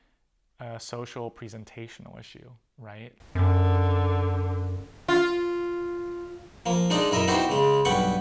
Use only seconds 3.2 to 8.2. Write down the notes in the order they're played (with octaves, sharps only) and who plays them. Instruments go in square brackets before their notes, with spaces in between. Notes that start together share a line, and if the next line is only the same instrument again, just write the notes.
[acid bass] F#2 [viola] D3
[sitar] F4
[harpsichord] F3 A#3
G#3 D4 D#4 G#4 D5 D#5
F#2 E4 A#4 D#5 E5
B3 D#4 E4 F#4 G4 C5
C#3 G#3
B1 G2 B3 F#5 G5 C#6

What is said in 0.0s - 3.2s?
a social presentational issue, right?